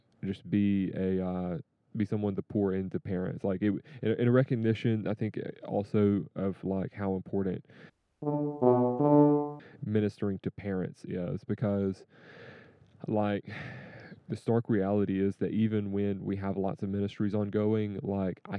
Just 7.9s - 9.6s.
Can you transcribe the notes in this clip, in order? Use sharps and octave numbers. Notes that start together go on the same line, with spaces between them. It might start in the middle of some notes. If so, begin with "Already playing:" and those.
D3
B2
D3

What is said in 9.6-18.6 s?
ministering to parents is because like the stark reality is that even when we have lots of ministries ongoing, like I